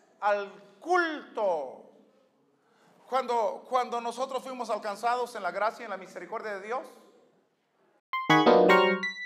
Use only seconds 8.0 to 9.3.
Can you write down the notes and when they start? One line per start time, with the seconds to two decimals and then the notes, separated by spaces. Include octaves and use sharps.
8.13 C6
8.30 D#3 G#4 F#5 B5 C#6 G#6
8.46 F#3 A#3 B3 D4 D#4 F4
8.68 F#3 G3 C5 A#5 C#6 F6
9.03 B6